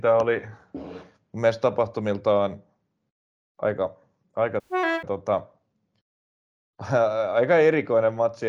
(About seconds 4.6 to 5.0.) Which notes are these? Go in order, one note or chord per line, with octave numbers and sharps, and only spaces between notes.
F#4
E4